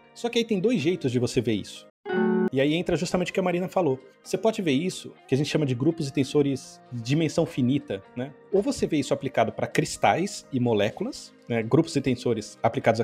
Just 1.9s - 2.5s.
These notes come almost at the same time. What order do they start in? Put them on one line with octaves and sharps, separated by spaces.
G#4 F#4 F#3 A3